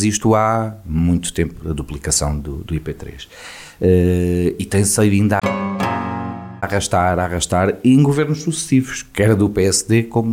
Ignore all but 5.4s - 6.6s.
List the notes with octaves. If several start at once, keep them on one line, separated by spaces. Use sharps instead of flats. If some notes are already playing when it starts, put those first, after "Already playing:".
G2 C#5
F#2 A#2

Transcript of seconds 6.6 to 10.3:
arrastar, a arrastar em governos sucessivos, quer do PSD como